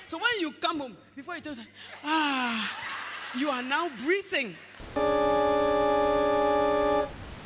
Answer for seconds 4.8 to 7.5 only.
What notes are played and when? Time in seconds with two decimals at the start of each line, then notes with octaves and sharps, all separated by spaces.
4.96 C#4 D4 G#4 D5